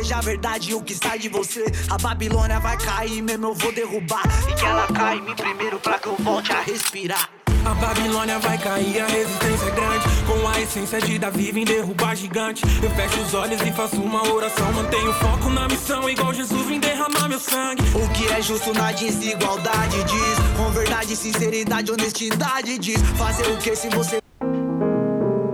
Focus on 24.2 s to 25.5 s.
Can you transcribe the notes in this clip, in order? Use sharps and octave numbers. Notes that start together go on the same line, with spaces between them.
E3 A#3 C4
E3
G#3 A#3
C3
C3 G3 A3